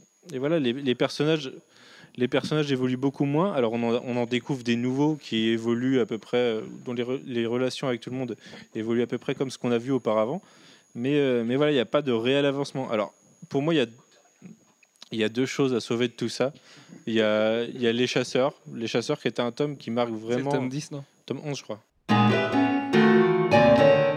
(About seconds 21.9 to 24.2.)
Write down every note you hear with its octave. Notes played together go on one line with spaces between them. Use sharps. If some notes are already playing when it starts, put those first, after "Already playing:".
A#2 G#3 B3 D#4 G#4
G4 B4 E5
B3 C#4
D#3 E3 A3 F4 F#4
D#2 C3 A#3 D5 G#5
D3 D#3 C#5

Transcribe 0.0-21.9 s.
et voilà les, les personnages. Les personnages évoluent beaucoup moins. Alors on en, on en découvre des nouveaux qui évoluent à peu près, dont les, re- les relations avec tout le monde évoluent à peu près comme ce qu'on a vu auparavant. Mais, euh, mais voilà, il n'y a pas de réel avancement. Alors pour moi, il y a, il y a deux choses à sauver de tout ça. Il y a, il y a Les Chasseurs. Les Chasseurs qui était un tome qui marque C'est le vraiment... tome 10, non? Tome 11, je crois.